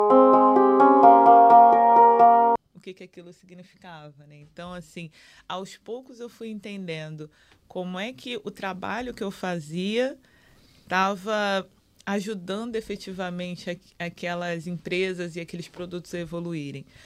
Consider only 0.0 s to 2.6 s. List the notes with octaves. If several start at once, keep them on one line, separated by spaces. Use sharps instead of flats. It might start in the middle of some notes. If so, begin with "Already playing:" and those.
Already playing: G#3
C4
G#3
G4
C#4
A#3
A#3
A#3
A#4
A#4
A#3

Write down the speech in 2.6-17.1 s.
o que, que aquilo significava, né? Então, assim, aos poucos eu fui entendendo como é que o trabalho que eu fazia estava ajudando efetivamente aquelas empresas e aqueles produtos a evoluírem.